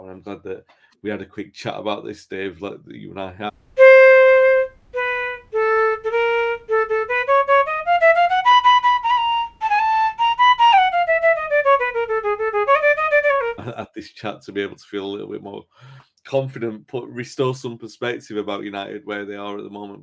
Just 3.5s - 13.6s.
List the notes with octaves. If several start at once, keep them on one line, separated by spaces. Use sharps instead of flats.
C5
B4
A4
A4
A#4
A4
A4
B4
C#5
C#5
D#5
F5
E5
F5
F#5
B5
B5
B5
A#5
B5
A#5
A5
G#5
A5
A#5
B5
A#5
G5
F#5
F5
E5
E5
D#5
D5
C#5
B4
A#4
A4
G#4
A4
G#4
C#5
D#5
D5
D#5
D5
D5
C#5
A#4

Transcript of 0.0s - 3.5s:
And I'm glad that we had a quick chat about this, Dave. Like you and I